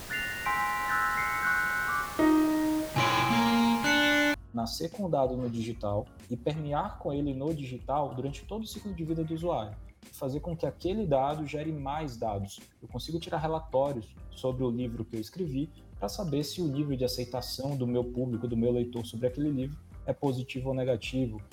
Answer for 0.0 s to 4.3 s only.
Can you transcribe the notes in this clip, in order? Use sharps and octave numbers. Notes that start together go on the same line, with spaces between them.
F#6 A6 A#6 C7 F7
G#5 C6 E6 G6 B6 D7
E6 F#6 G6 A6 A#6
C7 C#7
C#6 F#6 G6
C#6 D6
D#4
B2 E4 C#5 G#5 C6 D7
A#3 A#4
D4 F#6 C#7